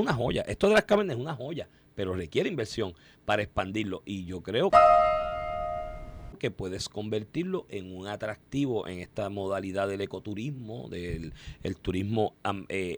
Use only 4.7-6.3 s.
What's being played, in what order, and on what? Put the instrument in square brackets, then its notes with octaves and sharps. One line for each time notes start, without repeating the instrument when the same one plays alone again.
[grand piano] D#5 F5 D#6 E6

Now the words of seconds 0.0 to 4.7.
una joya. Esto de las cavernas es una joya, pero requiere inversión para expandirlo. Y yo creo